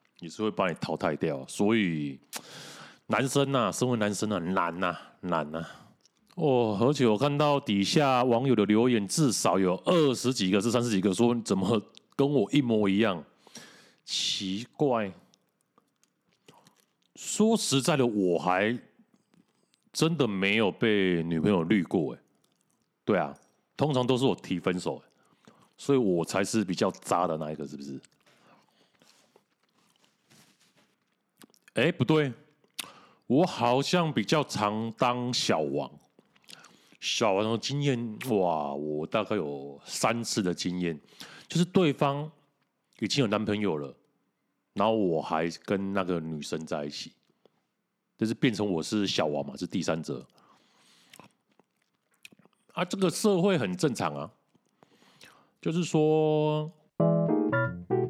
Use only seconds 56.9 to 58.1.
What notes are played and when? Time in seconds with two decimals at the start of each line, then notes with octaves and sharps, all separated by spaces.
57.00 E3 G#3 D5 E5
57.28 A3 A#3 D#4 F4 G4 G#4
57.52 B2 E4 C#5 B5 F6 A6
57.66 F2
57.90 B2 G#3 E4 F#4 G4 A4